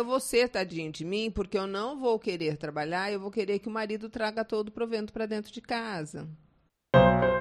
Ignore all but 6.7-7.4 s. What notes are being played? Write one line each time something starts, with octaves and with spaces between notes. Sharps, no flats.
B1 C5
C5